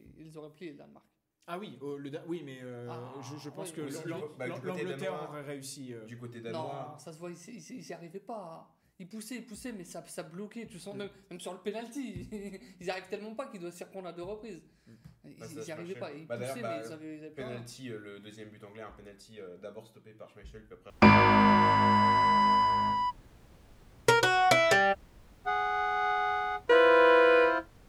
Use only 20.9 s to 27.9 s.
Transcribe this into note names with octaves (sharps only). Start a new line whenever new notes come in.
G#1 B5 D7
A#4
F#4
E4
G3
G#4 F#5
E4 F4 B4 C5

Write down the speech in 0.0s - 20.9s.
ils- ils auraient plié le Danemark. Ah oui, oh, le Da- oui, mais euh, Ah, je, je pense oui, que bah, l'Angleterre aurait réussi. euh. du côté danois. Non, ça se voit, ils ils- ils y arrivaient pas. Ils poussaient, ils poussaient, mais ça, ça bloquait. Tu sens même, même sur le penalty, ils y arrivent tellement pas qu'ils doivent s'y reprendre à deux reprises. Ils, Bah, ils se y arrivaient pas. Ils Bah, poussaient, bah, mais ils pas. Penalty, euh, le deuxième but anglais, un penalty euh, d'abord stoppé par Schmeichel, puis après